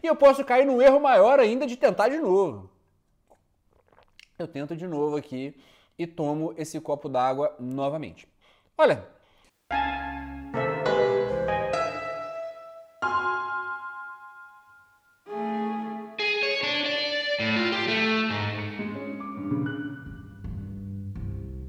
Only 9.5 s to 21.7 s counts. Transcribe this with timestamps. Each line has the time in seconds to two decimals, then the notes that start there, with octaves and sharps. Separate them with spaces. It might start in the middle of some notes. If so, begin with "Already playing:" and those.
9.71 C#2 C#4 F5 G#5 A5
10.54 C3 D#3 A#3 A4 C5 E5
10.86 A#1 B2 G#3 G4 B4
11.29 C2 E3 C5
11.48 D1 D#5 G#5
11.73 E5
13.02 G#5 C6 F6
15.28 A3 G#4
16.19 G#4
16.43 C#5
16.63 D4
16.86 D5
17.39 A2
17.56 F4
17.72 G4
17.88 A3
18.30 G#2
18.59 C#7
18.79 G#3
18.95 C#4
19.20 D6
19.37 G2
19.51 C#3
19.66 F#6
20.06 G2
20.44 G2
21.15 C2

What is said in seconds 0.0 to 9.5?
E eu posso cair num erro maior ainda de tentar de novo eu tento de novo aqui e tomo esse copo d'água novamente. Olha,